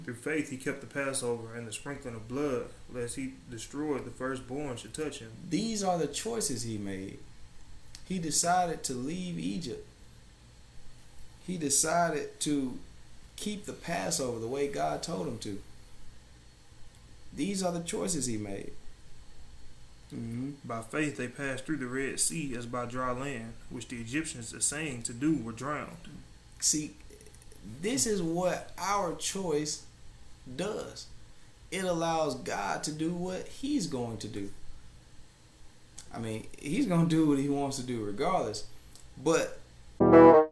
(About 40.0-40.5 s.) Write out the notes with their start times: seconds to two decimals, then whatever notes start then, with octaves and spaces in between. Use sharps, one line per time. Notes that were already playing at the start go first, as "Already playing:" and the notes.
Already playing: E2 B2 G3
40.12 E3
40.32 D#3